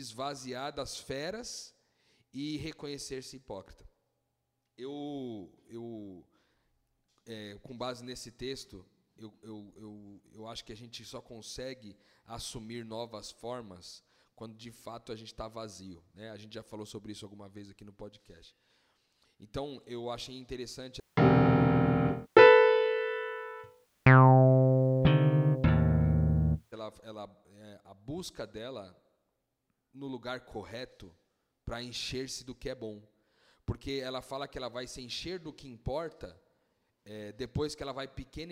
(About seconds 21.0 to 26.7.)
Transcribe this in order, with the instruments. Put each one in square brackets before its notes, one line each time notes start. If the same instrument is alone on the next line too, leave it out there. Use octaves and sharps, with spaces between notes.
[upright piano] E1 D2 C3
[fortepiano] A4 B4
[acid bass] C3
[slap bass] D3 D#3
D#2 A2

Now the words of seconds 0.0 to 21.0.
esvaziar das feras e reconhecer-se hipócrita. Eu, eu é, com base nesse texto, eu, eu, eu, eu acho que a gente só consegue assumir novas formas quando de fato a gente está vazio. Né? A gente já falou sobre isso alguma vez aqui no podcast. Então, eu achei interessante